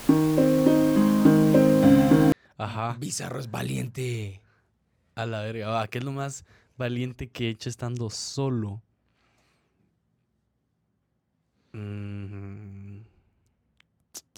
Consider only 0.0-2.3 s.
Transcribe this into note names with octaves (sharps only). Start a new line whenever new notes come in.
D#3
C4
D#4
G#3
D#3
C4
C#2
D#3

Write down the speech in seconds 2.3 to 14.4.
Ajá. Bizarro es valiente. A la verga. Va, ¿qué es lo más valiente que he hecho estando solo? Mm.